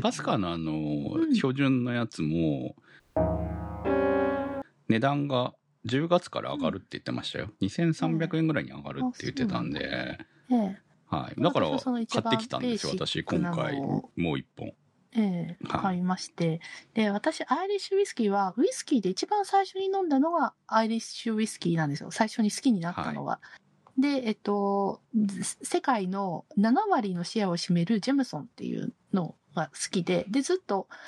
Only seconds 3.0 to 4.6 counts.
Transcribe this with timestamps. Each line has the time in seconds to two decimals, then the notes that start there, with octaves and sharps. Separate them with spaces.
3.17 D#2 G#2 E3 F3
3.85 G3 C4 C#4